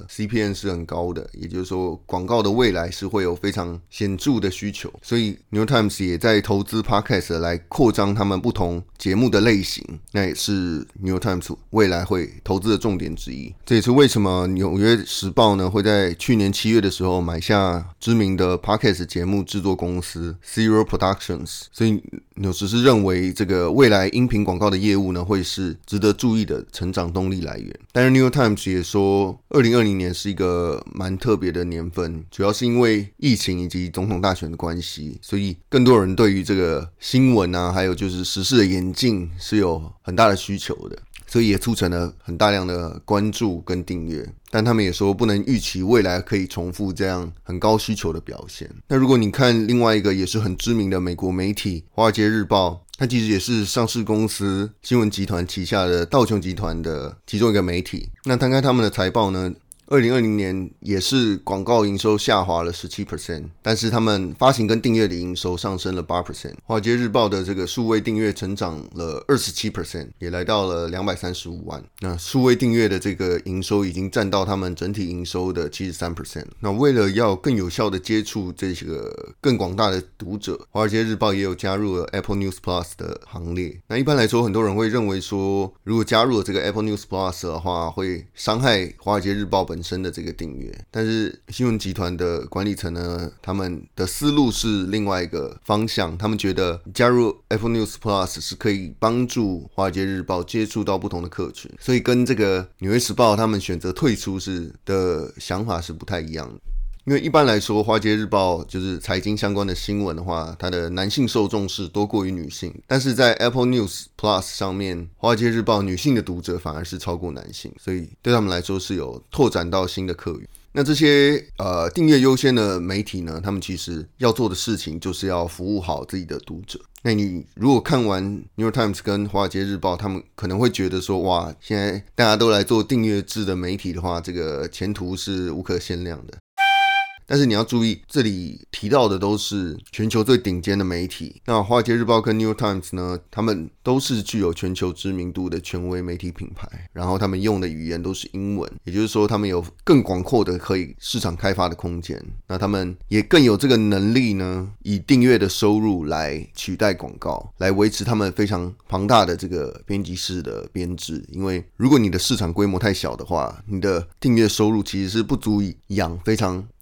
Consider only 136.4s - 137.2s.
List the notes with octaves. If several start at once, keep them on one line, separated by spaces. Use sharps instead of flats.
G5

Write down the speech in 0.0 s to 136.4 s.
CPN 是很高的，也就是 广告的未来是会有非常显著的需求，所以 New Times 也在投资 Podcast 来扩张他们不同节目的类型，那也是 New Times 未来会投资的重点之一。这也是为什么纽约时报呢会在去年七月的时候买下知名的 Podcast 节目制作公司 Serial Productions，所以 纽时是认为这个未来音频广告的业务呢会是值得注意的成长动力来源。但是 New Times 也说，二零二零年是一个蛮特别的年份，主要是因为疫情以及总统大选的关系，所以更多人对于这个新闻啊，还有就是时事的演进是有很大的需求的，所以也促成了很大量的关注跟订阅。但他们也说不能预期未来可以重复这样很高需求的表现。那如果你看另外一个也是很知名的美国媒体《华尔街日报》，它其实也是上市公司新闻集团旗下的道琼集团的其中一个媒体。那摊开他们的财报呢？二零二零年也是广告营收下滑了十七 percent，但是他们发行跟订阅的营收上升了八 percent。华尔街日报的这个数位订阅成长了二十七 percent，也来到了两百三十五万。那数位订阅的这个营收已经占到他们整体营收的七十三 percent。那为了要更有效的接触这个更广大的读者，华尔街日报也有加入了 Apple News Plus 的行列。那一般来说，很多人会认为说，如果加入了这个 Apple News Plus 的话，会伤害华尔街日报本身的这个订阅，但是新闻集团的管理层呢，他们的思路是另外一个方向。他们觉得加入 Apple News Plus 是可以帮助华尔街日报接触到不同的客群，所以跟这个纽约时报他们选择退出是的想法是不太一样的。因为一般来说，华尔街日报就是财经相关的新闻的话，它的男性受众是多过于女性。但是在 Apple News Plus 上面，华尔街日报女性的读者反而是超过男性，所以对他们来说是有拓展到新的客源。那这些呃订阅优先的媒体呢，他们其实要做的事情就是要服务好自己的读者。那你如果看完《New York Times》跟《华尔街日报》，他们可能会觉得说，哇，现在大家都来做订阅制的媒体的话，这个前途是无可限量的。